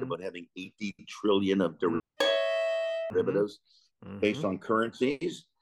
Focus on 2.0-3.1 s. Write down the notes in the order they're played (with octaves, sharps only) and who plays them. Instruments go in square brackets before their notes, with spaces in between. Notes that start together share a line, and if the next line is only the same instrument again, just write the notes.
[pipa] C#5 [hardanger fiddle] D#5 E5